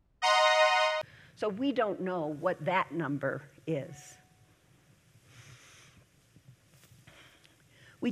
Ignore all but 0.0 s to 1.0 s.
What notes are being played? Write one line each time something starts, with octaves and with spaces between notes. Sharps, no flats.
D#5 F#5 A#5 C6 D#6